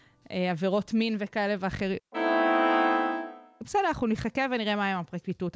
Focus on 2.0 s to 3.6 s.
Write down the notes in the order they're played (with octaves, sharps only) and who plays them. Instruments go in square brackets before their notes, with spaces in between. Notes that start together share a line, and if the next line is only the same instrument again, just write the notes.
[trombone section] A3 B3 C4 [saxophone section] D#4 E4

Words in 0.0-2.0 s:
אה, עבירות מין וכאלה ואחרים.